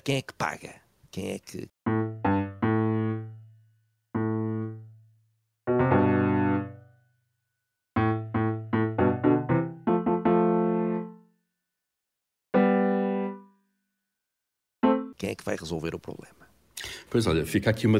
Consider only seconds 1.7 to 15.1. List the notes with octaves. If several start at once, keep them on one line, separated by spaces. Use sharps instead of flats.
A2
G2
A2
A2
B2
C3
G2 B2
A2
A2
A2
G2 B2
B2 D3
C3 E3
F3 A3
F3 A3
F3 A3
G3 B3
A3 C4